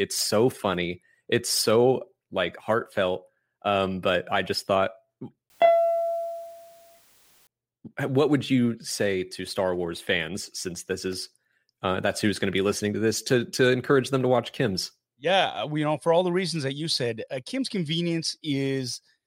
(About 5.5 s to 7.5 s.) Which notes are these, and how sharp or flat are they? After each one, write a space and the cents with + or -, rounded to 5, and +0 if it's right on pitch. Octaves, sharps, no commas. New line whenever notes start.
E5 +35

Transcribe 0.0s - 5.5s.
It's so funny. It's so like heartfelt. Um, but I just thought,